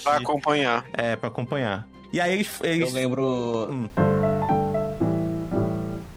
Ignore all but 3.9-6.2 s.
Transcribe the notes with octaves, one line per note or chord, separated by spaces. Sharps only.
G2 D3 A3 C5
E5
A5
G2 D3 A3 G5
E5
A2 E3 G3
A2 E3 G3